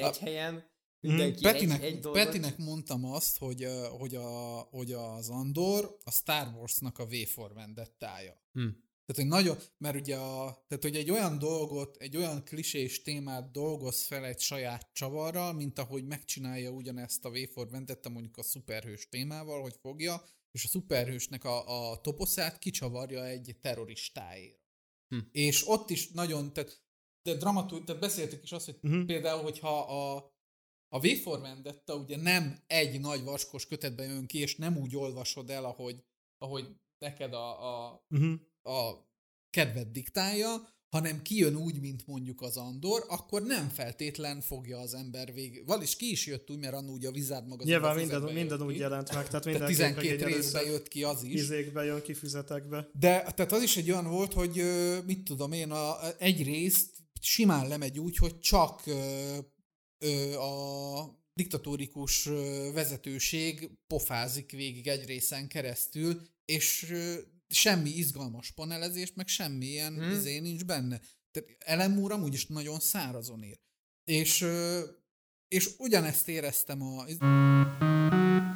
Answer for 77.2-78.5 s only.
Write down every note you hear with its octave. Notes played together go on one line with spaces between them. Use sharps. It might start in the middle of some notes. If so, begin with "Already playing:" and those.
Already playing: C#3
D#3
F#3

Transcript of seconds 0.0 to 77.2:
egy A- helyen, mindenki Petinek, egy, egy. Petinek mondtam azt, hogy, hogy, a, hogy az Andor a Star Wars-nak a V for vendettája. Hm. Tehát, hogy nagyon, mert ugye a, tehát, hogy egy olyan dolgot, egy olyan klisés témát dolgoz fel egy saját csavarral, mint ahogy megcsinálja ugyanezt a V for Vendetta mondjuk a szuperhős témával, hogy fogja, és a szuperhősnek a, a toposzát kicsavarja egy terroristáért. Hm. És ott is nagyon, tehát, de dramatú, tehát beszéltük is azt, hogy Mhm. például, hogyha a, a V for Vendetta ugye nem egy nagy vaskos kötetben jön ki, és nem úgy olvasod el, ahogy, ahogy neked a, a, Uh-huh. a kedved diktálja, hanem kijön úgy, mint mondjuk az Andor, akkor nem feltétlen fogja az ember vég. Val is ki is jött úgy, mert annó ugye a Wizard magazin. Nyilván minden, minden úgy jelent meg, tehát Tehát minden 12 képregény részbe először jött ki az is. izékbe jön ki füzetekbe. De tehát az is egy olyan volt, hogy mit tudom én, a, egy részt simán lemegy úgy, hogy csak a diktatórikus vezetőség pofázik végig egy részen keresztül, és semmi izgalmas panelezés, meg semmi ilyen hmm. izé nincs benne. Tehát Ellen Moore amúgy is nagyon szárazon ér. És, és ugyanezt éreztem a,